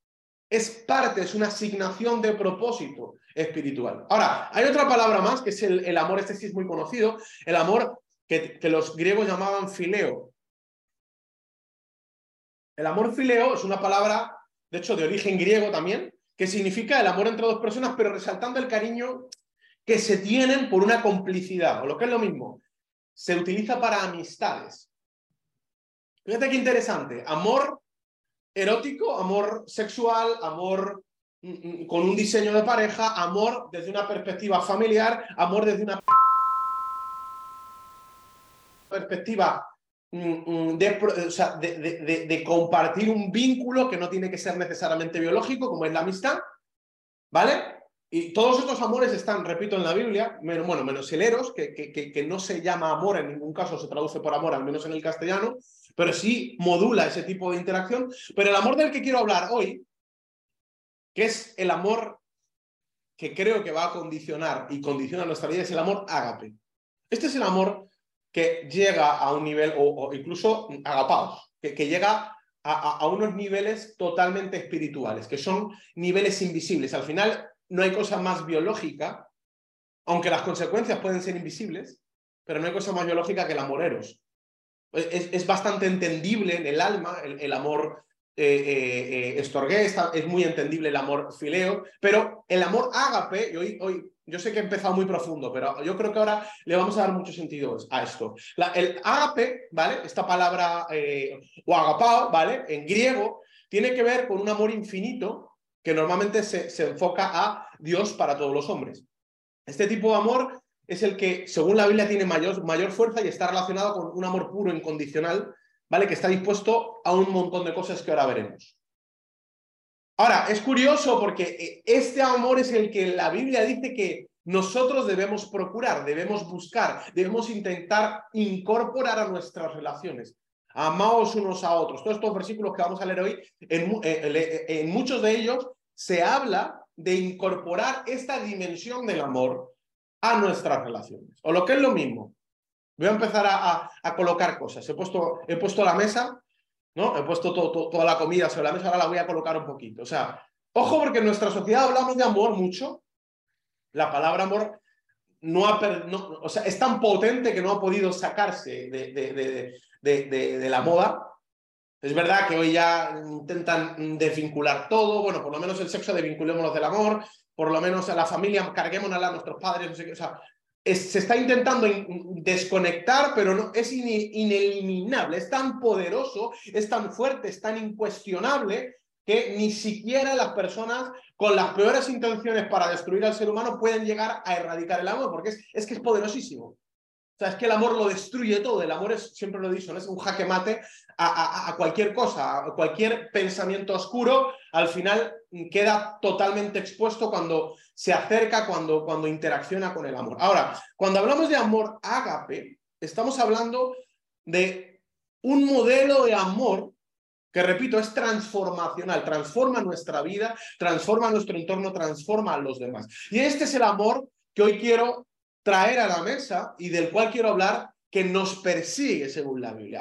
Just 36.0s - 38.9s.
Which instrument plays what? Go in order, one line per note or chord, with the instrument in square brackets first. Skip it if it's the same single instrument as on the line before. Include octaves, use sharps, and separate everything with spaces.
[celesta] C6 E6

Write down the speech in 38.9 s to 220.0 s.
perspectiva mm, de, compartir un vínculo que no tiene que ser necesariamente biológico, como es la amistad, ¿vale? Y todos estos amores están, repito, en la Biblia, menos, bueno, menos el eros, que, que, que, no se llama amor en ningún caso, se traduce por amor, al menos en el castellano, pero sí modula ese tipo de interacción. Pero el amor del que quiero hablar hoy que es el amor que creo que va a condicionar y condiciona nuestra vida, es el amor ágape. Este es el amor que llega a un nivel, o, incluso agapados, que, que llega a, unos niveles totalmente espirituales, que son niveles invisibles. Al final no hay cosa más biológica, aunque las consecuencias pueden ser invisibles, pero no hay cosa más biológica que el amor eros. Es, es bastante entendible en el alma el, el amor eh, eh, eh, estorgué, es muy entendible el amor fileo, pero el amor ágape, y hoy, hoy yo sé que he empezado muy profundo, pero yo creo que ahora le vamos a dar mucho sentido a esto. el ágape, ¿vale? Esta palabra, o agapao, ¿vale? En griego, tiene que ver con un amor infinito que normalmente se, se enfoca a Dios para todos los hombres. Este tipo de amor es el que, según la Biblia, tiene mayor, mayor fuerza y está relacionado con un amor puro, incondicional, ¿vale? Que está dispuesto a un montón de cosas que ahora veremos. Ahora, es curioso porque eh, este amor es el que la Biblia dice que nosotros debemos procurar, debemos buscar, debemos intentar incorporar a nuestras relaciones. Amaos unos a otros. Todos estos versículos que vamos a leer hoy, en, eh, en muchos de ellos se habla de incorporar esta dimensión del amor a nuestras relaciones. O lo que es lo mismo, Voy a empezar a, colocar cosas. He puesto, he puesto la mesa, ¿no? He puesto toda la comida sobre la mesa, ahora la voy a colocar un poquito. O sea, ojo porque en nuestra sociedad hablamos de amor mucho. La palabra amor no ha, o sea, es tan potente que no ha podido sacarse de, de, la moda. Es verdad que hoy ya intentan desvincular todo, bueno, por lo menos el sexo desvinculémonos del amor, por lo menos a la familia carguémonos a nuestros padres, no sé qué, o sea, se está intentando desconectar, pero no, es ineliminable, es tan poderoso, es tan fuerte, es tan incuestionable que ni siquiera las personas con las peores intenciones para destruir al ser humano pueden llegar a erradicar el amor, porque es, que es poderosísimo. O sea, es que el amor lo destruye todo. El amor es, siempre lo he dicho, es un jaque mate a, cualquier cosa, a cualquier pensamiento oscuro. Al final queda totalmente expuesto cuando se acerca, cuando, cuando interacciona con el amor. Ahora, cuando hablamos de amor ágape, estamos hablando de un modelo de amor que repito, es transformacional, transforma nuestra vida, transforma nuestro entorno, transforma a los demás. Y este es el amor que hoy quiero traer a la mesa y del cual quiero hablar que nos persigue según la Biblia.